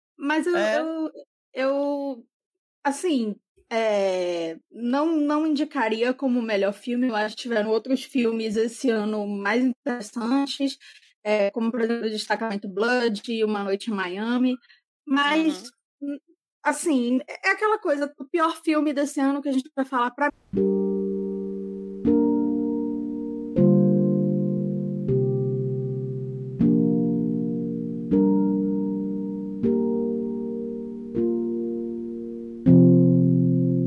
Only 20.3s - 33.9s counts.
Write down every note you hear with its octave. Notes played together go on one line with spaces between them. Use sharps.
G3 D4 G4 A#4
A#3 D4 A#4
D3 G3 A#3 F4 C5
C3 A#3 G4
F3 A#3 D4 G4
G3 D4 A#4
A#3 G4 A#4
A#3 F4 A#4
C3 F3 C4